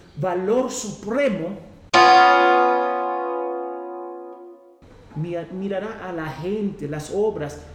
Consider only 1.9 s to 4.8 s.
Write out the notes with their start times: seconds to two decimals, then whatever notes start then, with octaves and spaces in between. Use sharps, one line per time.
1.94 B3 C#4 F4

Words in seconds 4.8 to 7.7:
mirará a la gente, las obras